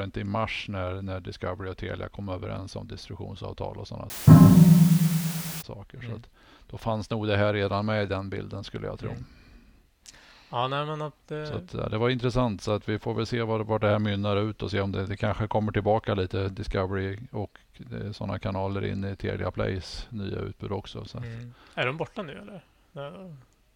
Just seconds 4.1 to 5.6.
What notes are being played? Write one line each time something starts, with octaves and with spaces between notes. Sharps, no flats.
D#3 E3 F#3 C4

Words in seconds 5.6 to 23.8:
saker. Mm. Så då fanns nog det här redan med i den bilden skulle jag tro. Mm. Ja, nej men att... Eh, Så att, ja, det var intressant så att vi får väl se vad, vad det här mynnar ut och se om det, det kanske kommer tillbaka lite Discovery och sådana kanaler in i Telia Plays nya utbud också. Mm. Är de borta nu eller? Ja.